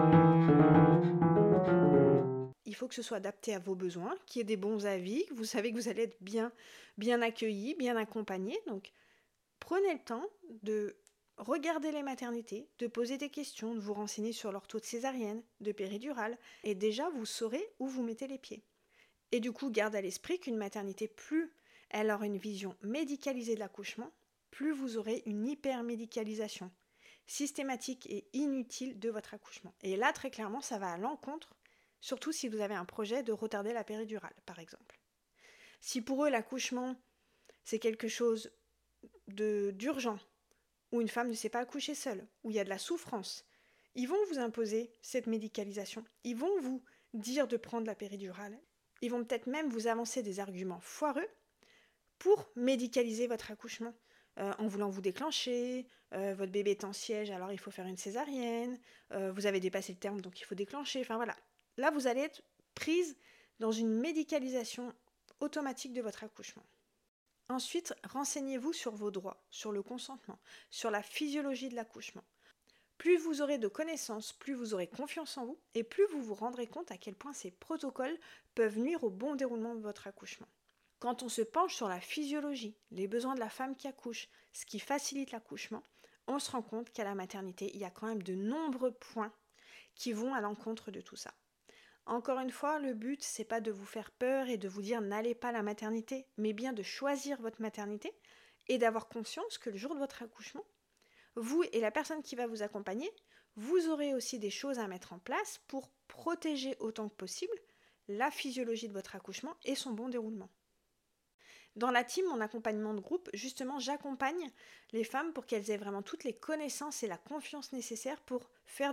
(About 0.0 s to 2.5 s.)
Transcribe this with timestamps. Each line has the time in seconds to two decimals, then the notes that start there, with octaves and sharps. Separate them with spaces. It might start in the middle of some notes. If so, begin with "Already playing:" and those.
Already playing: D#3 E3
0.13 E3
0.48 D3
0.59 D#3
0.75 E3
0.90 F3
1.22 E3
1.36 G#3
1.52 F#3
1.67 F3
1.83 D3
1.93 C#3
2.03 C3